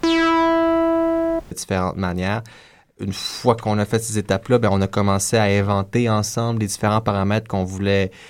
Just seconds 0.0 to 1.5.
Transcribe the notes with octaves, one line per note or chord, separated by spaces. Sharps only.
E4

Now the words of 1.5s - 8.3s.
différentes manières une fois qu'on a fait ces étapes-là, ben, on a commencé à inventer ensemble les différents paramètres qu'on voulait